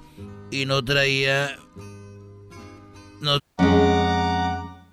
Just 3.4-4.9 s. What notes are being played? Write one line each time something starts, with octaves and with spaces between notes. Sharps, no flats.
F2 G#3 C#4 F#5 A#5 D6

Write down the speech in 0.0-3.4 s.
Y no traía. No